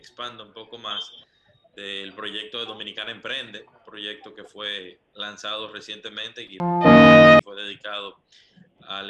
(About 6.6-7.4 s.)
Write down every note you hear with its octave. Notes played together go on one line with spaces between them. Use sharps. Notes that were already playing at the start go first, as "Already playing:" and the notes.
Already playing: F3
F#2 D#3 A#3 C#4 D#5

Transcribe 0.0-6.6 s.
expanda un poco más del proyecto de Dominicana Emprende, proyecto que fue lanzado recientemente y